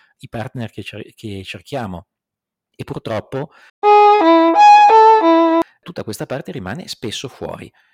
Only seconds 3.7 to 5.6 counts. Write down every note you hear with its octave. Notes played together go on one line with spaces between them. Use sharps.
G#4
E4
G#5
A4
E4